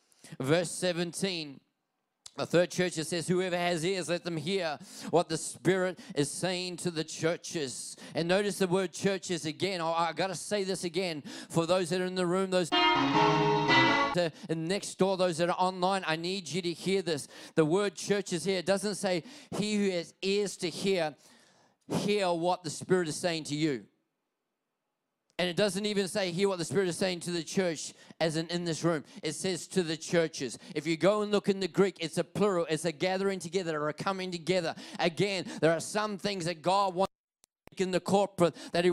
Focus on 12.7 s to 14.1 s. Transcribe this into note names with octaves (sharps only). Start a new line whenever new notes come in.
D#4 F4
C3
D3 G#3
B2 E4
A3 C#4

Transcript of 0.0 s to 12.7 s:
Verse 17. Third church it says, Whoever has ears, let them hear what the Spirit is saying to the churches. And notice the word churches again. Oh, I got to say this again for those that are in the room, those